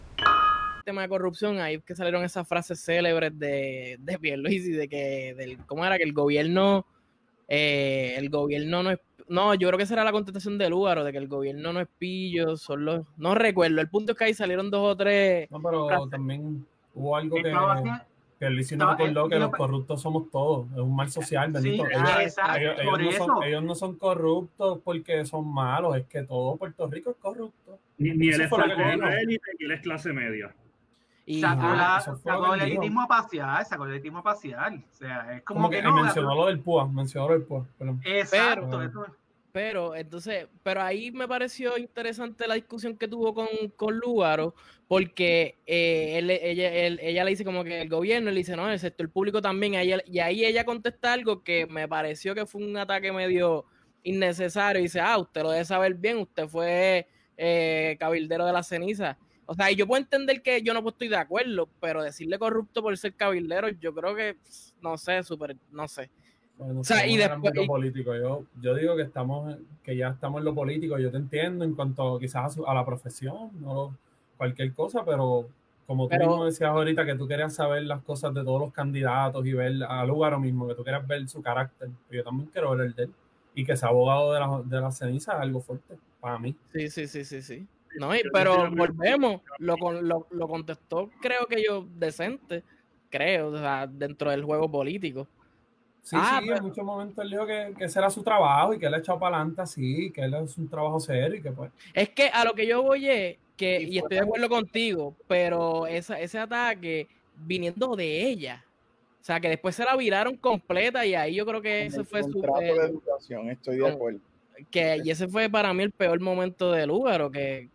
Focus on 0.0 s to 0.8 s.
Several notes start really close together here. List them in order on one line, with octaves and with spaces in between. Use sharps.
F#7 G#6 D#6